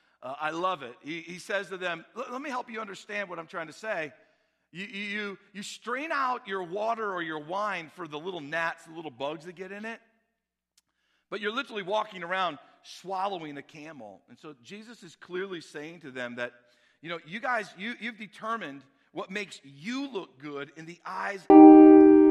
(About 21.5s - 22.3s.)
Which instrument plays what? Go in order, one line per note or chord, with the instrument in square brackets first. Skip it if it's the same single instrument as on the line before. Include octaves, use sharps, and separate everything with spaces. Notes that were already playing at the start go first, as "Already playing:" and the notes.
Already playing: [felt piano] D#4 G4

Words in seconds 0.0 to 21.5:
uh, I love it. He, he says to them, Let me help you understand what I'm trying to say. You, you, you strain out your water or your wine for the little gnats, the little bugs that get in it, but you're literally walking around swallowing a camel. And so Jesus is clearly saying to them that, you know, you guys, you, you've determined what makes you look good in the eyes